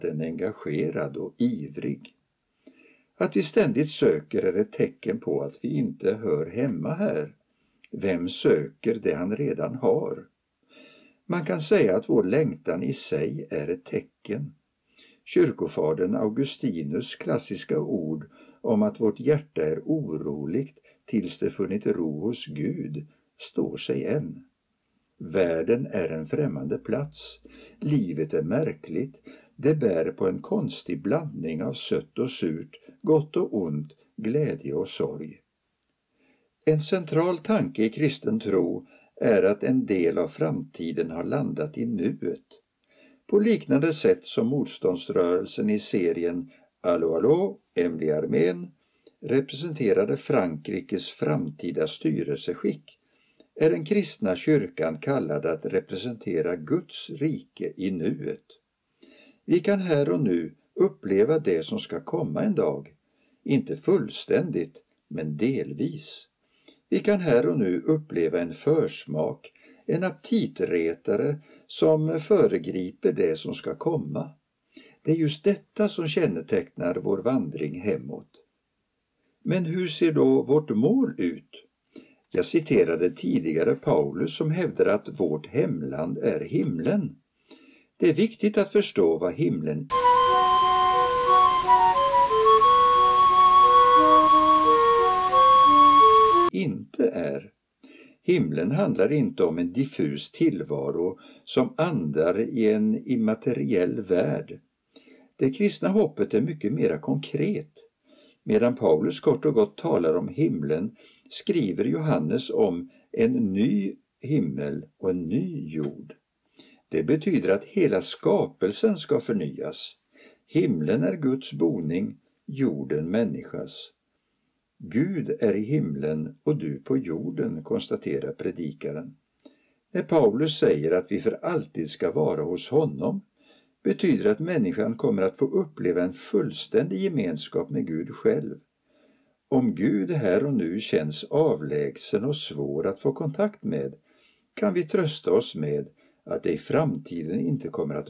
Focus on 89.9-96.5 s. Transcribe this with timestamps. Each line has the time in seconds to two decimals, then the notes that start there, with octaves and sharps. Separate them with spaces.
89.92 B4 C6
90.02 B5
90.14 C6
90.26 F#4
90.60 F#4
90.93 B4
91.27 F#4 C#6
91.44 C6
91.61 F#4
91.67 B5
91.77 A#5
91.94 C#5 C6
92.11 B5
92.28 A4 C6
92.44 C#6
92.61 B4 C#6
92.96 F#4
93.28 F#4
93.63 B4
93.96 D#4
94.30 D#4
94.64 A#4
94.98 F#4
95.31 C5 C#6
95.65 D4
95.99 A4
96.31 F4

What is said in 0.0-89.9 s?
än engagerad och ivrig. Att vi ständigt söker är ett tecken på att vi inte hör hemma här. Vem söker det han redan har? Man kan säga att vår längtan i sig är ett tecken. Kyrkofadern Augustinus klassiska ord om att vårt hjärta är oroligt tills det funnit ro hos Gud står sig än. Världen är en främmande plats. Livet är märkligt. Det bär på en konstig blandning av sött och surt, gott och ont, glädje och sorg. En central tanke i kristen tro är att en del av framtiden har landat i nuet. På liknande sätt som motståndsrörelsen i serien Allo Allo, Emily Armén representerade Frankrikes framtida styrelseskick är den kristna kyrkan kallad att representera Guds rike i nuet. Vi kan här och nu uppleva det som ska komma en dag, inte fullständigt, men delvis. Vi kan här och nu uppleva en försmak, en aptitretare som föregriper det som ska komma. Det är just detta som kännetecknar vår vandring hemåt. Men hur ser då vårt mål ut? Jag citerade tidigare Paulus som hävdar att vårt hemland är himlen. Det är viktigt att förstå vad himlen